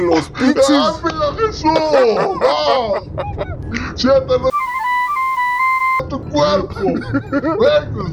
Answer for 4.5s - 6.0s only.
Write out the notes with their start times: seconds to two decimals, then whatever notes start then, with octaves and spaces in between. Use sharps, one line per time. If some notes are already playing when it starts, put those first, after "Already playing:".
4.52 D6
4.59 C6
4.67 B5
4.74 C6
4.79 A5
4.84 B5
5.07 D6
5.16 C6
5.37 B5
5.59 C6
5.80 C6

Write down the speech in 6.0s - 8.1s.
en tu cuerpo! ¡Ven,